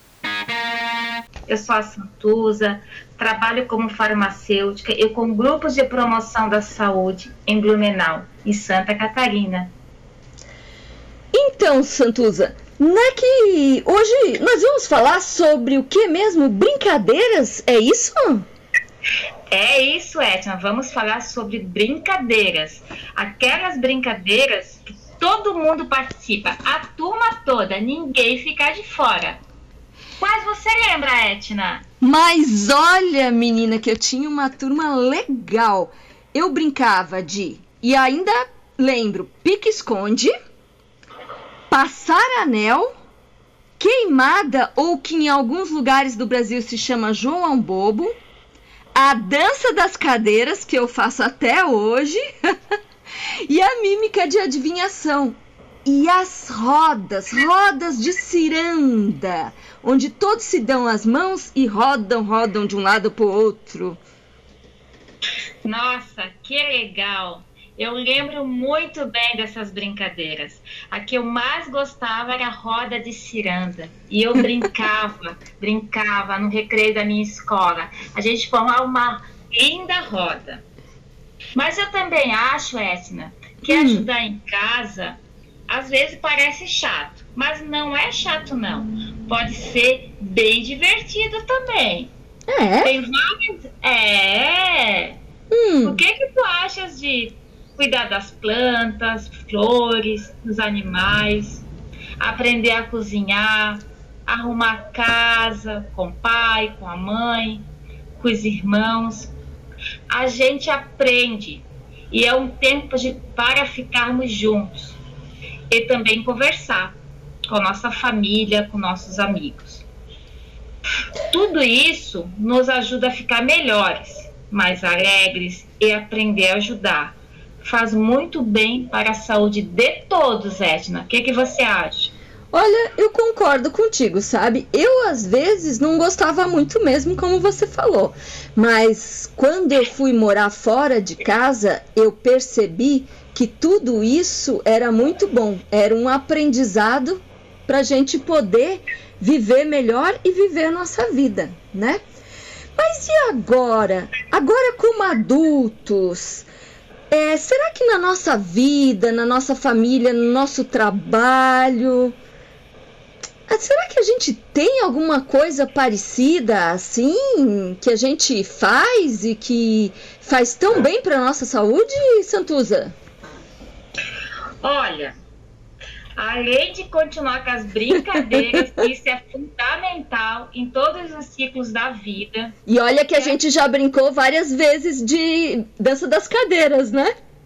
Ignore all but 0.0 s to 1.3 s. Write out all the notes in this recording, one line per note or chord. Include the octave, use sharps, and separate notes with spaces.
D#4 G#4
A#3 A#4